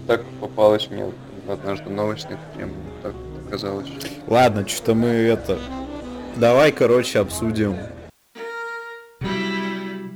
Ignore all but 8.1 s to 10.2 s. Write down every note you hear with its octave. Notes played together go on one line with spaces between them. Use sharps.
A#4
C3 F#3 G3 E4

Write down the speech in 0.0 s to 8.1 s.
так попалось мне однажды новость на тему. Так оказалось. Ладно, что-то мы это... Давай, короче, обсудим